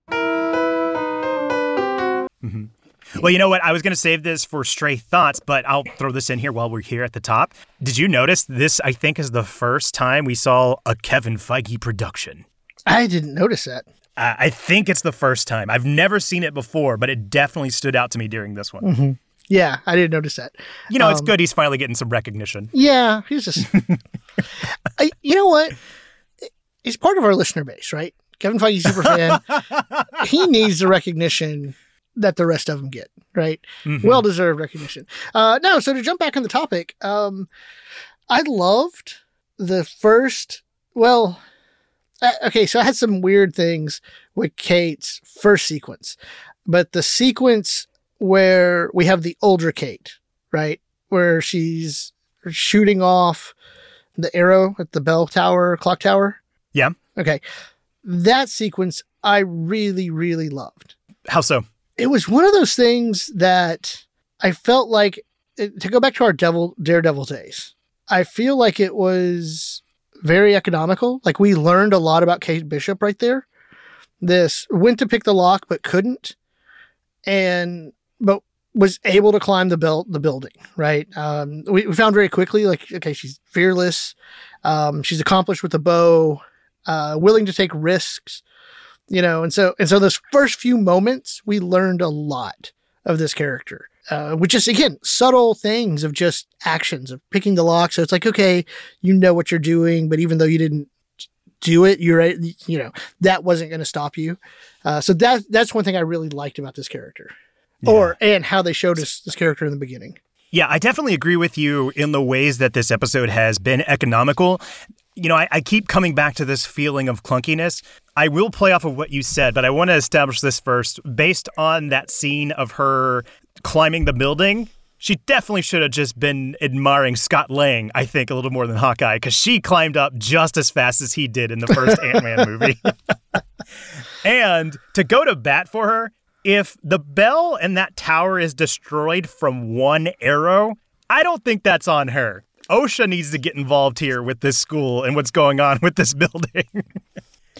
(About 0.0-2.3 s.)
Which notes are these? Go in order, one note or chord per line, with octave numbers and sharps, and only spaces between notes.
E4 A#4
B4
D#4 B4
C5
D4
B4
C4 G4
F#4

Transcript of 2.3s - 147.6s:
Mm-hmm. Well, you know what? I was going to save this for stray thoughts, but I'll throw this in here while we're here at the top. Did you notice this? I think is the first time we saw a Kevin Feige production. I didn't notice that. Uh, I think it's the first time. I've never seen it before, but it definitely stood out to me during this one. Yeah, I didn't notice that. You know, it's Um, good he's finally getting some recognition. Yeah, he's just. I, you know what? He's part of our listener base, right? Kevin Feige super fan. he needs the recognition that the rest of them get, right? Mhm. Well deserved recognition. Uh, no, so to jump back on the topic, um, I loved the first. Well, uh, okay, so I had some weird things with Kate's first sequence, but the sequence where we have the older Kate, right, where she's shooting off the arrow at the bell tower, clock tower. Yeah. Okay, that sequence I really, really loved How so? It was one of those things that I felt like to go back to our devil daredevil days. I feel like it was very economical. Like we learned a lot about Kate Bishop right there. This went to pick the lock but couldn't, and but was able to climb the belt the building. Right. Um, we, we found very quickly like okay, she's fearless. Um, she's accomplished with the bow. Uh, willing to take risks you know and so and so those first few moments we learned a lot of this character uh, which is again subtle things of just actions of picking the lock. So it's like okay you know what you're doing but even though you didn't do it you're right you know that wasn't going to stop you. Uh, so that that's one thing i really liked about this character. Or and how they showed us this character in the beginning. Yeah, I definitely agree with you in the ways that this episode has been economical. You know, I, I keep coming back to this feeling of clunkiness. I will play off of what you said, but I want to establish this first. Based on that scene of her climbing the building, she definitely should have just been admiring Scott Lang, I think, a little more than Hawkeye, because she climbed up just as fast as he did in the first Ant Man movie. and to go to bat for her, if the bell and that tower is destroyed from one arrow, I don't think that's on her. OSHA needs to get involved here with this school and what's going on with this building.